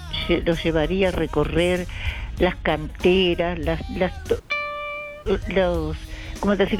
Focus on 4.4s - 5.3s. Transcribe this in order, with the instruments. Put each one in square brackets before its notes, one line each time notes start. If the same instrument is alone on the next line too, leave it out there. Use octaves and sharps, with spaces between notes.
[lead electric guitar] D5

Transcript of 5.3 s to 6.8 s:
los, ¿cómo decir?